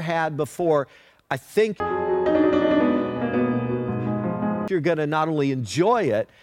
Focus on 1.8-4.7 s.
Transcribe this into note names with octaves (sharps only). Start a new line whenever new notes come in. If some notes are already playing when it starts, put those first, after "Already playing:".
Already playing: F2 G#4
F#3
F#3
F2 D#4
D4
F#3 D#4
D4
F#3 D#4
D4
G#3 B3
B2
G#3
A#3
B2 B3
B2
B2
G#2
G#3
F3
G#3